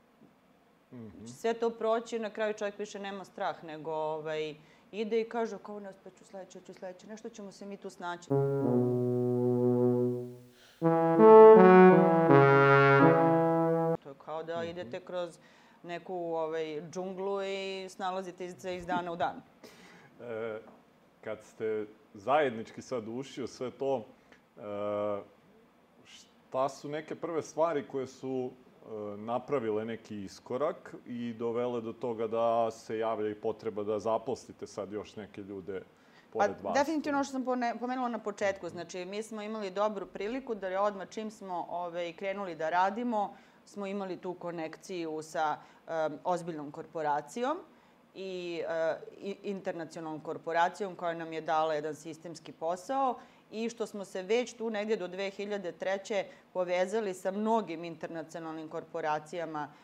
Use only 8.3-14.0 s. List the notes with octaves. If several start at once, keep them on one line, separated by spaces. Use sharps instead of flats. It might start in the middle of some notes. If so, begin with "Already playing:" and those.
Already playing: C#3
B2
E3
A3
F#3
E3
C#3
E3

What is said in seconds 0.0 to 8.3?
Mm -hmm. Znači, sve to proći, na kraju čovjek više nema strah, nego ovaj, ide i kaže, kao ne uspeću sledeće, ću sledeće, nešto ćemo se mi tu snaći.